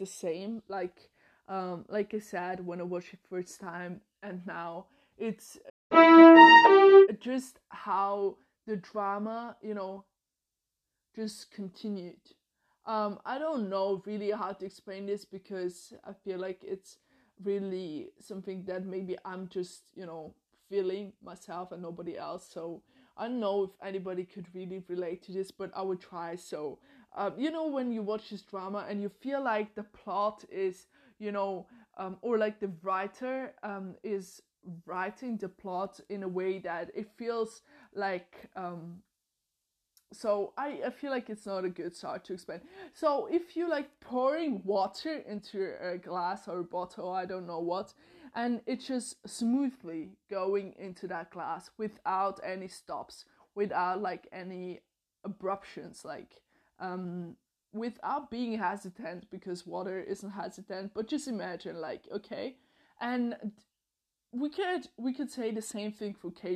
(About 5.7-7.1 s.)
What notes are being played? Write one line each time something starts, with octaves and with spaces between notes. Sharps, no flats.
E4
A#5
G4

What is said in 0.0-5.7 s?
the same. Like um, like I said when I watched it first time, and now it's